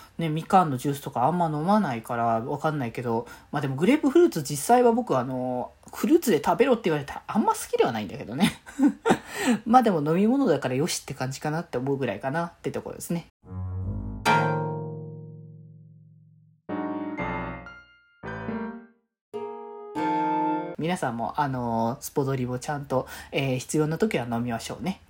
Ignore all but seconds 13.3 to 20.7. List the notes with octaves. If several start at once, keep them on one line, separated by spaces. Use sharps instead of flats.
F#2
G#1
A2 D#3 F3 A#3 G5
G#2 F#3 G#3 D4 D#4 F#4
B1 F2 D5 A5 C7
F6
A1 G4 B4 G6
G3 A3 A#3
A#3 G#4
F2 D#3 F3 D#4 A5